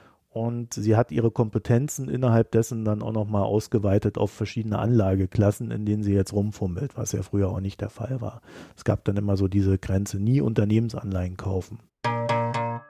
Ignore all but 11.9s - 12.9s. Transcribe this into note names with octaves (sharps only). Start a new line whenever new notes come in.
A#2
A#2
A#2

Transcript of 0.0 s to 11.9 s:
und sie hat ihre Kompetenzen innerhalb dessen dann auch nochmal ausgeweitet auf verschiedene Anlageklassen, in denen sie jetzt rumfummelt, was ja früher auch nicht der Fall war. Es gab dann immer so diese Grenze, nie Unternehmensanleihen kaufen.